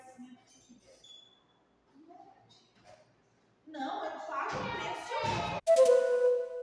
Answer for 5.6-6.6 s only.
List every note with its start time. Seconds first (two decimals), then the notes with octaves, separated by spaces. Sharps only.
5.67 E5
5.77 C5
5.87 B4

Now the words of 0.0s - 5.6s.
sim, filha. Não, eu pago o preço e eu vou